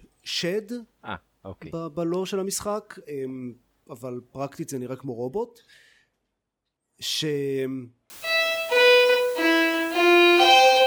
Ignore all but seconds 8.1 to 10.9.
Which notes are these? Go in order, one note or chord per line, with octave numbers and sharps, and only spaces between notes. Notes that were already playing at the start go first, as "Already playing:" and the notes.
E5
B4
E4
F4
C5 G5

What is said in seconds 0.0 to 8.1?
שד אה אוקיי. ב- בלור של המשחק, אה, אבל פרקטית זה נראה כמו רובוט. ש...